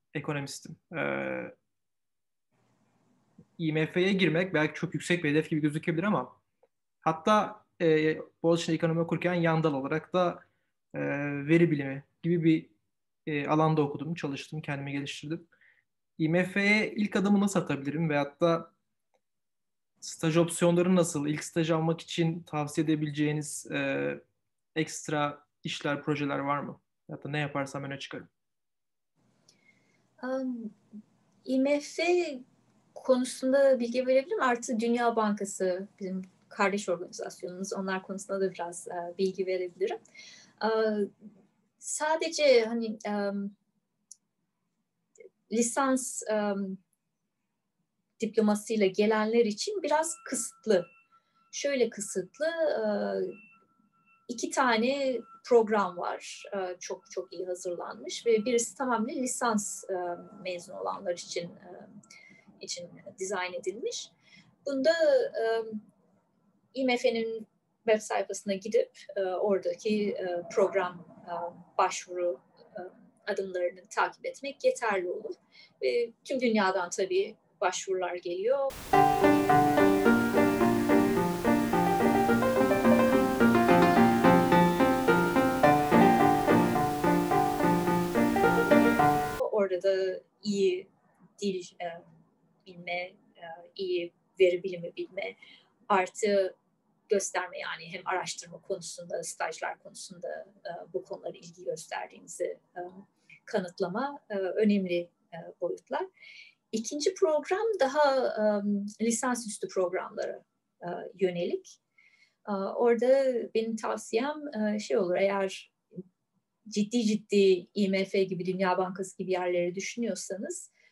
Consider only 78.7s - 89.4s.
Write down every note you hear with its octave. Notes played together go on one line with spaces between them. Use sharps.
D3 G4
G3 D4
D3
G3 D4
A#2 A#4
G3 A#3 D4
A#2 F4
G3 A#3 D4
F3
A#3 D4
F3 G4
G4
A#3 D4 G4
G4
A#2 A#4
C5
G3 C4 C5
D5
A#2 C5
D5
C5
G3 C4
A#2 A#4
F4
F3 C4 F4
F4
A#2 G4
F3 C4
F3
C4
F3 A#4
C4
D3 D5
F3 A#3 D4
G4
D3 G4
F3 A#3 D4
D3
F3 D4
D3 G4
F3 D4
F3
A#3 D4
G4
F3 A#4
A#4
A#3 D4 D5
A#4
D3